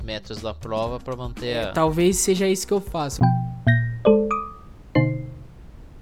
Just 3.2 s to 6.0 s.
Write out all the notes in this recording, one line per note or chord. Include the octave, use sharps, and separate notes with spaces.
B2 F3 G5
A#2 G6 A#6
G#3 A4 C5 D5
D6 D#6
B2 D3 D#4 C5 C7